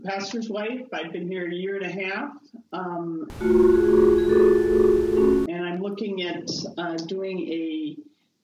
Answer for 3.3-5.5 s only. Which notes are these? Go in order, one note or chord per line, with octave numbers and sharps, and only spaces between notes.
A3 F4 F#4
F#4
F#4
G#4
G#4
G#4
G#4
F#4 A4
A3 C#4 F#4